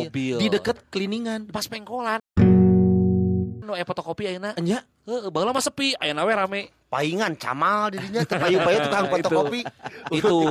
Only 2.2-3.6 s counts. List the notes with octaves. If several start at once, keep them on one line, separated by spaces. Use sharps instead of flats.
F#2 A#2 F#3